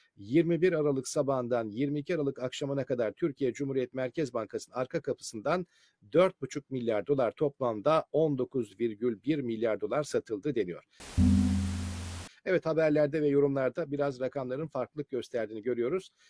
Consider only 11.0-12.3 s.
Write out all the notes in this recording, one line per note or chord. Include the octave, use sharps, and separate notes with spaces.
F2 G3 B3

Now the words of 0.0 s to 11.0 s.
21 Aralık sabahından 22 Aralık akşamına kadar Türkiye Cumhuriyet Merkez Bankası'nın arka kapısından 4,5 milyar dolar toplamda 19,1 milyar dolar satıldı deniyor.